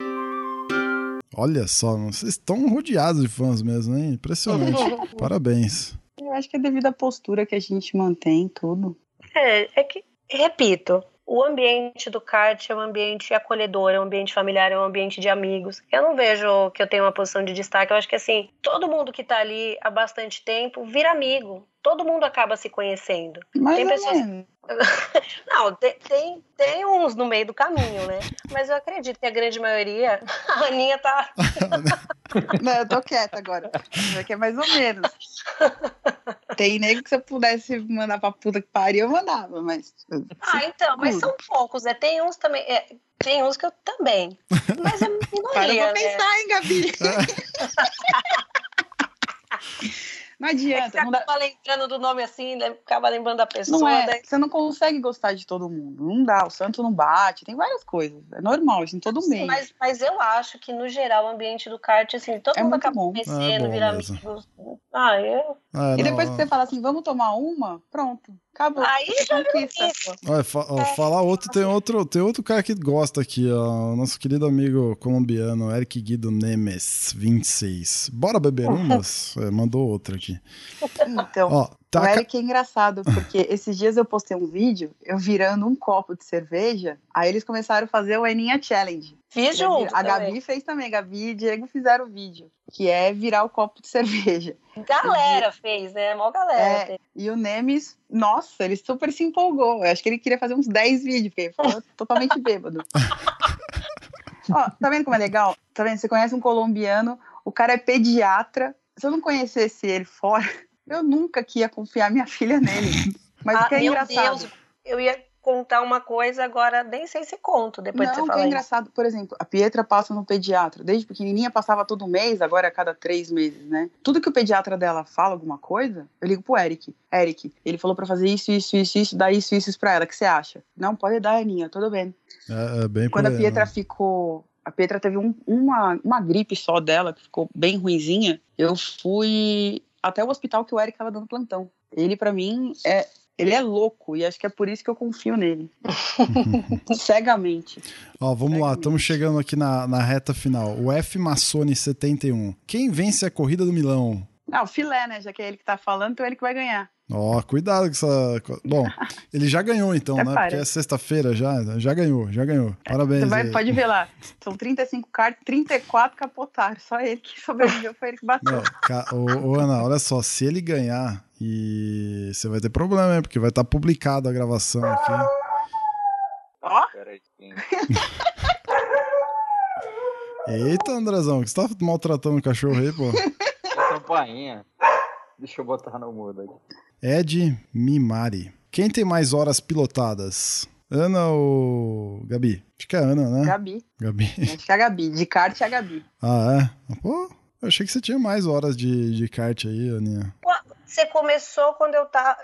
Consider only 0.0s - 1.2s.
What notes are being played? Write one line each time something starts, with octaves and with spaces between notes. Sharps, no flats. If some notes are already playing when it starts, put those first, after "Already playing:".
Already playing: C4 G4 D5
C6
D6
C6
C4 G4 D5 F6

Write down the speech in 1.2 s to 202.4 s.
Olha só, vocês estão rodeados de fãs mesmo, hein? Impressionante. Parabéns. Eu acho que é devido à postura que a gente mantém, tudo. É, é que, repito, o ambiente do kart é um ambiente acolhedor, é um ambiente familiar, é um ambiente de amigos. Eu não vejo que eu tenho uma posição de destaque. Eu acho que, assim, todo mundo que tá ali há bastante tempo vira amigo. Todo mundo acaba se conhecendo. Mas Tem é pessoas-. Não, te- tem, tem uns no meio do caminho, né? Mas eu acredito que a grande maioria, a Aninha tá. Não, eu tô quieta agora. Aqui é mais ou menos. Tem nego que se eu pudesse mandar pra puta que pariu, eu mandava, mas. Ah, então, mas são poucos, né? Tem uns também. é, tem uns que eu também. Mas é Para minoria, pra né? pensar, hein, Gabi? Não É que adianta, você não dá, acaba lembrando do nome assim, acaba lembrando da pessoa. Não é, daí- você não consegue gostar de todo mundo. Não dá, o santo não bate, tem várias coisas. É normal, isso em todo Sim, meio. mas, mas eu acho que, no geral, o ambiente do kart, assim, todo É mundo acaba bom. conhecendo, É vira mesmo. amigos. Ah, eu. Ah, E não, depois que ó. você fala assim, vamos tomar uma, pronto, acabou. Aí já. Olha, fa- ó, falar outro, tem outro, tem outro cara que gosta aqui, ó, nosso querido amigo colombiano, Eric Guido Nemes, 26. Bora beber umas? É, mandou outra aqui. Então, Ó, Tá o Eric é engraçado, porque esses dias eu postei um vídeo, eu virando um copo de cerveja, aí eles começaram a fazer o Eninha Challenge. Fiz junto a também. Gabi fez também, Gabi e Diego fizeram o vídeo, que é virar o copo de cerveja. Galera fez, né? Mó galera É, fez. e o Nemes, nossa, ele super se empolgou. Eu acho que ele queria fazer uns 10 vídeos, porque ele ficou totalmente bêbado. Ó, tá vendo como é legal? Tá vendo? Você conhece um colombiano, o cara é pediatra. Se eu não conhecesse ele fora, eu nunca que ia confiar minha filha nele. Mas o Ah, que é meu engraçado. Deus, eu ia contar uma coisa, agora nem sei se conto depois de não, você o que falar é isso. engraçado, por exemplo, a Pietra passa no pediatra. Desde pequenininha passava todo mês, agora é a cada três meses, né? Tudo que o pediatra dela fala alguma coisa, eu ligo pro Eric. Eric, ele falou pra fazer isso, isso, isso, isso, dá isso, isso, isso pra ela. O que você acha? Não, pode dar, Aninha, tudo bem. É, é bem Quando a Pietra né? ficou. A Pietra teve um- uma, uma gripe só dela, que ficou bem ruinzinha. Eu fui até o hospital que o Eric tava dando plantão. Ele, pra mim, é. Ele é louco e acho que é por isso que eu confio nele. Cegamente. Ó, vamos lá, Exatamente. estamos chegando aqui na, na reta final. O F Massone 71. Quem vence a corrida do Milão? Ah, o filé, né? Já que é ele que tá falando, então é ele que vai ganhar. Ó, cuidado com essa. Bom, ele já ganhou então, né? Porque é sexta-feira já. Já ganhou, já ganhou. Parabéns. Você vai, aí. pode ver lá. São 35 cartas, 34 capotaram. Só ele que sobreviveu, foi ele que bateu. Não, ca- ô, ô, Ana, olha só, se ele ganhar, e você vai ter problema, hein? Porque vai estar publicada a gravação aqui. Ó, sim. Eita, Andrezão, que você tá maltratando o cachorro aí, pô. A campainha. Deixa eu botar no mudo aqui. Ed Mimari. Quem tem mais horas pilotadas? Ana ou Gabi? Acho que é Ana, né? Gabi. Gabi. Acho que é a Gabi. De kart é a Gabi. Ah, é? Pô, eu achei que você tinha mais horas de, de kart aí, Aninha. Você começou quando eu tava.